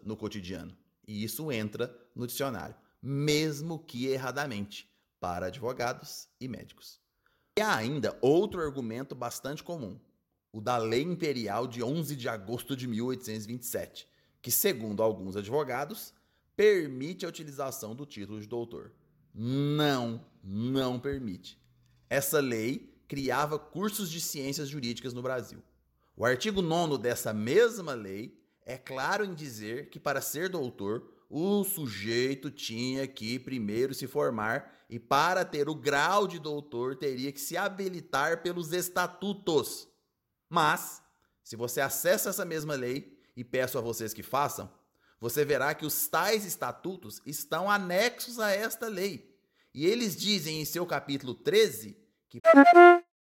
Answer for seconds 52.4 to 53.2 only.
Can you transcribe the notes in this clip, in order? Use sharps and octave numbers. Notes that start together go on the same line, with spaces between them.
E5
C#4
F5
F4